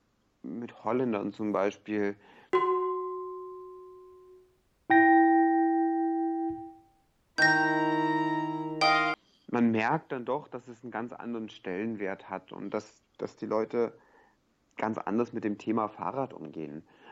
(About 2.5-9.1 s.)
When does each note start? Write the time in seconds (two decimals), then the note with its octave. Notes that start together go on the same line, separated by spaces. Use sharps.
2.53 F#4 C6
4.90 E4 G5 A#6
7.38 D#3 E4 A#5 G6 A#6
8.81 D#5 F5 G5 C6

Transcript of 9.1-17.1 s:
man merkt dann doch, dass es einen ganz anderen Stellenwert hat und dass, dass die Leute ganz anders mit dem Thema Fahrrad umgehen.